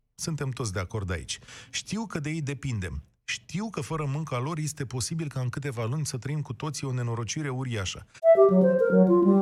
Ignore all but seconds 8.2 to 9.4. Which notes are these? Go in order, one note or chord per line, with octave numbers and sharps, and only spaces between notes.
E5
G4
F#3
C5
A#4
F#3
F4
G3